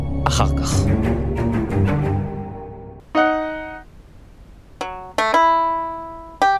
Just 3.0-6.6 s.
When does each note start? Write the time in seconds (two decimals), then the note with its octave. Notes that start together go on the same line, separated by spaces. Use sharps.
3.15 D#4 D#5 F#5
4.81 F#3
5.18 A3
5.34 E4
6.42 G4